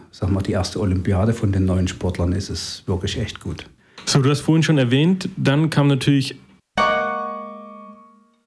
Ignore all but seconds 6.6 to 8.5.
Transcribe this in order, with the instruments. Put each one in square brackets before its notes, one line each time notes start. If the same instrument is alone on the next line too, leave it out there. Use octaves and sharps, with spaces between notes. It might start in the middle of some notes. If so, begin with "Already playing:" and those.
[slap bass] G#3 [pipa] A#3 F#5 [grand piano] D#5 C#6 D6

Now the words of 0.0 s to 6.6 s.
sag mal, die erste Olympiade von den neuen Sportlern ist es wirklich echt gut. So, du hast vorhin schon erwähnt, dann kam natürlich